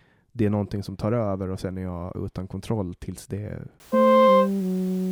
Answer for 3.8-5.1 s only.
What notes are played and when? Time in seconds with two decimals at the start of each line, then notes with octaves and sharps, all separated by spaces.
3.93 A3 C5
4.28 G3
4.62 F#3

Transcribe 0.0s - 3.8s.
det är någonting som tar över och sen är jag utan kontroll tills det är